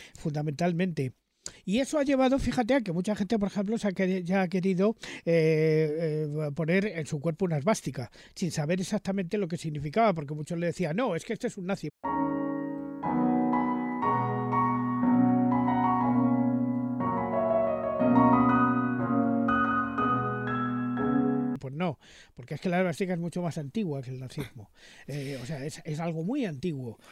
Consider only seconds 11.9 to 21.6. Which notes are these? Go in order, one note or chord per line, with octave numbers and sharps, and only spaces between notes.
D#3 G#3 C#4 A#5 C#6
D#3 F#3 B3 G#5 B5
G#5 B5
B2 G#3 B3 A#5 C#6
A#5 C#6
B2 F#3 C#4
G#5 B5
F#5 A#5
A#5 C#6
B2 A#3 C#4 G#5 B5
A#2 F#3 A#3 A#5 C#6
G#5 B5
C#5 E5
C#5 E5
D#5
C#5
B2 F#3 A#3 C#4 D#5
A#5 C#6
B5 D#6
D#6 F#6
A#2 A#3 C#4
D#6 F#6
D#6 F#6
B2 G#3 B3 D#6 F#6
E6 G#6
C#3 G#3 B3 E6 G#6